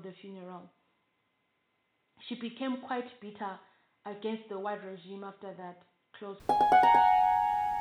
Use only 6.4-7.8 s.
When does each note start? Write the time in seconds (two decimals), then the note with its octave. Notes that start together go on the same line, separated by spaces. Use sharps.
6.49 G#5
6.61 G#5
6.72 F#5
6.83 A#5
6.94 G#5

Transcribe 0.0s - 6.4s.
the funeral. She became quite bitter against the white regime after that. Close